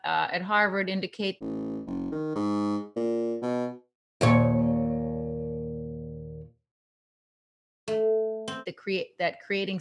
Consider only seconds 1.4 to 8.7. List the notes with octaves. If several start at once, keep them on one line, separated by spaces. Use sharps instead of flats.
A1
F#1
D#3
G#2
A#2
B2
D#2 A#2 C#5
A3
C4